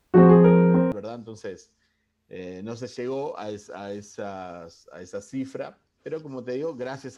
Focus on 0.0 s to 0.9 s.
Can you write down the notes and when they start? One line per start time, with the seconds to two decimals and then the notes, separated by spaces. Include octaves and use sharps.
0.14 F3 G#3 C4 F#4
0.29 G#4
0.44 A#4
0.74 C4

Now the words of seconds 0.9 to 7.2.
¿verdad? Entonces, eh, no se llegó a, a, esas, a esa cifra, pero como te digo, gracias